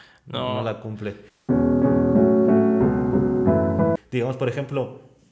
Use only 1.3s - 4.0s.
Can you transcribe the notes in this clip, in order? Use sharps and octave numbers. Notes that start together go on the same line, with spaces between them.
E2 B2 G#3 C#4
E2 B2 G#3 C#4
A2 F#3 A3 C#4 F#4
A2 F#3 A3 C#4 F#4
C#2 B2 F#3
C#2 B2 F#3
F#2 E3 A3 E4 B4
E3 A3 E4 B4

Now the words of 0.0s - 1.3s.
No. No, la cumple.